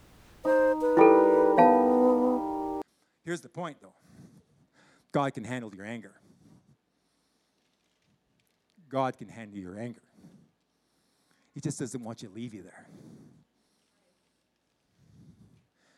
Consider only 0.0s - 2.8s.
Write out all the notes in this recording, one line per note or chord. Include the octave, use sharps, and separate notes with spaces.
D#4 C5
B4
G3 E4 A4 A#4
B3 C#5 F5 A5